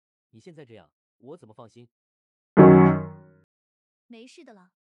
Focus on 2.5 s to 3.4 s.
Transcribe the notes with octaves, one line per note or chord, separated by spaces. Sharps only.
F#2 D#3 F#3 C#4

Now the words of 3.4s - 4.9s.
没事的了，